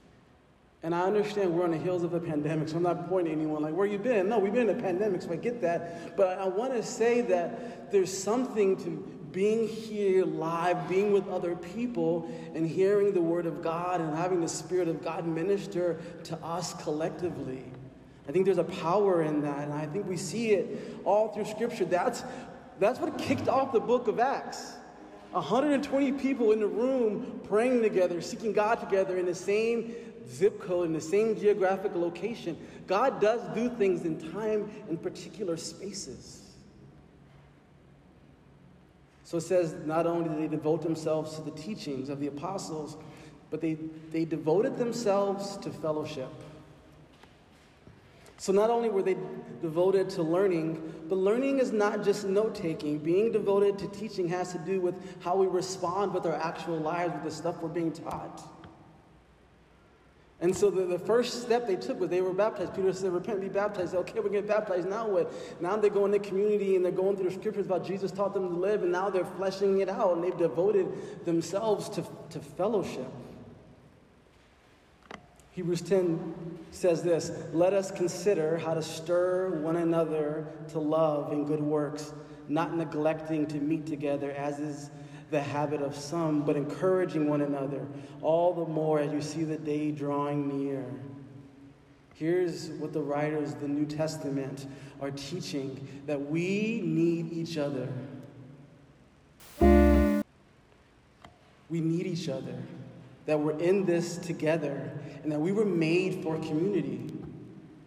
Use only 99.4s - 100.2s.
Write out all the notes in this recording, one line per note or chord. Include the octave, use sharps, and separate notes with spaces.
C#2 G#3 D4 F4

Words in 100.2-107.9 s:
We need each other. That we're in this together and that we were made for community.